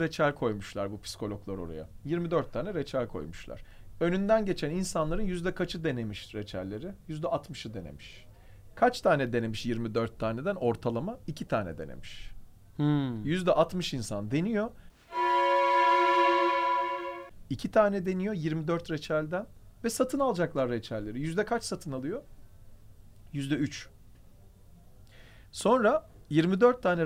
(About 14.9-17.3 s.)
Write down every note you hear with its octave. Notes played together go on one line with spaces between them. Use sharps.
F4 C#5 B5